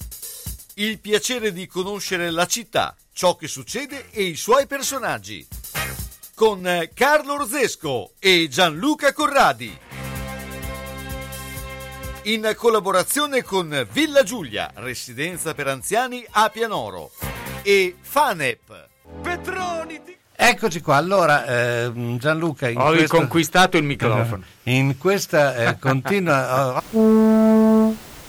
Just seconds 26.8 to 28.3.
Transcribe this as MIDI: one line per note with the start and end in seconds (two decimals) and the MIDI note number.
26.94 27.87 57